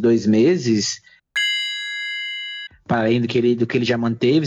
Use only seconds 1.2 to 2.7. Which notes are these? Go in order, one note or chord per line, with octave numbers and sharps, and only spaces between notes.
G#6 C7 F#7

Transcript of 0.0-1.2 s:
dois meses,